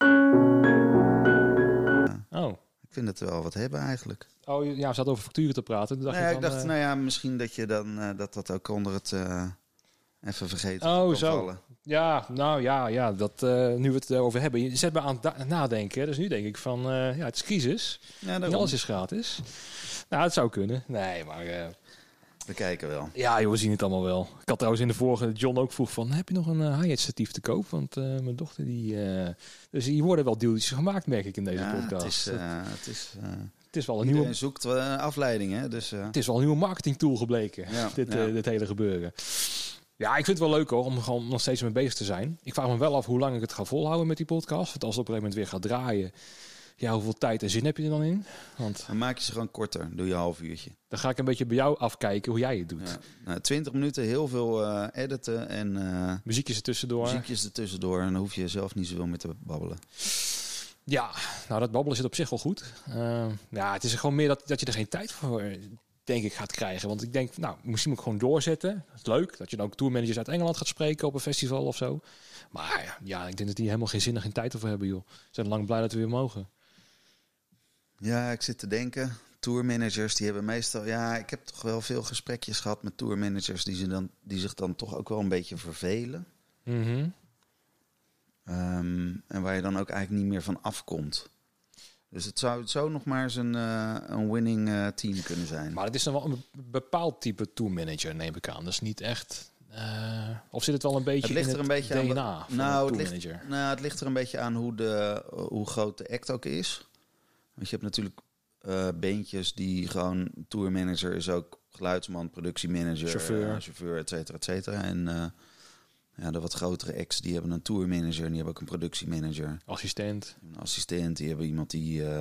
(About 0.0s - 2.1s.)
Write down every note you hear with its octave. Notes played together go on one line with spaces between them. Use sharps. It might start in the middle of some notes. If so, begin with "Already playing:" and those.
C#4 F#6
B2
A#3 G#6
B1
B2 F#6
B2 G#6
C#4 F#6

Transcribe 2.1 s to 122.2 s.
Oh. ik vind het wel wat hebben eigenlijk. Oh ja, we zaten over facturen te praten. Dacht Nou ik dacht, nou ja, misschien dat je dan dat dat ook onder het even vergeten Oh, zo. vallen. Ja, nou ja, ja dat, nu we het erover hebben. Je zet me aan het nadenken. hè. Dus nu denk ik van, ja, het is crisis. Ja, En alles is gratis. Nou, het zou kunnen. Nee, maar We kijken wel. ja, joh, we zien het allemaal wel. Ik had trouwens in de vorige, John ook vroeg van, heb je nog een uh, hi-hat statief te koop? Want eh, mijn dochter die... eh, dus hier worden wel deeltjes gemaakt, merk ik in deze Ja, podcast. het is, het, eh, het is, eh, is wel een nieuwe, zoekt afleiding, hè? Dus, eh, het is wel een nieuwe marketing tool gebleken. Ja, dit, ja. eh, dit hele gebeuren. Ja, ik vind het wel leuk hoor, om gewoon nog steeds mee bezig te zijn. Ik vraag me wel af hoe lang ik het ga volhouden met die podcast. Want als het op een gegeven moment weer gaat draaien, ja, hoeveel tijd en zin heb je er dan in? Want dan maak je ze gewoon korter. Doe je een half uurtje. dan ga ik een beetje bij jou afkijken hoe jij het doet. Ja. Nou, 20 minuten, heel veel eh, editen en eh Muziekjes er tussendoor. muziekjes ertussendoor. En dan hoef je zelf niet zoveel meer te babbelen. Ja, nou dat babbelen zit op zich wel goed. Eh, ja, het is gewoon meer dat, dat je er geen tijd voor, denk ik, gaat krijgen. Want ik denk, nou, misschien moet ik gewoon doorzetten. Dat is leuk, dat je dan ook tourmanagers uit Engeland gaat spreken op een festival of zo. Maar ja, ik denk dat die helemaal geen zin en geen tijd ervoor hebben, joh. Ze zijn lang blij dat we weer mogen. Ja, ik zit te denken. Tourmanagers, die hebben meestal... Ja, ik heb toch wel veel gesprekjes gehad met tourmanagers... die, ze dan, die zich dan toch ook wel een beetje vervelen. Mhm. Ehm, en waar je dan ook eigenlijk niet meer van afkomt. Dus het zou, het zou nog maar eens een, eh, een winning eh, team kunnen zijn. Maar het is dan wel een bepaald type tourmanager, neem ik aan. Dat is niet echt... eh, of zit het wel een beetje Het ligt in er een het beetje aan de- DNA van nou, het ligt, nou, het ligt er een beetje aan hoe, de, hoe groot de act ook is. Want je hebt natuurlijk eh bandjes die gewoon tourmanager is ook geluidsman, productiemanager, Chauffeur. eh, chauffeur, et cetera, et cetera. En eh, ja, de wat grotere acts die hebben een tourmanager en die hebben ook een productiemanager. Assistent. Een assistent, die hebben iemand die